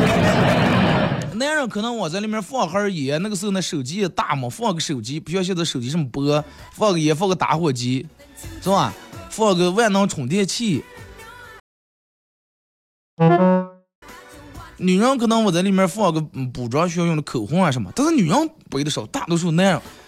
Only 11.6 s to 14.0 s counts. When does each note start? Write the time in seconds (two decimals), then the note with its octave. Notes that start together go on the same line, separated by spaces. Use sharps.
13.20 E3
13.29 F4
13.38 F#3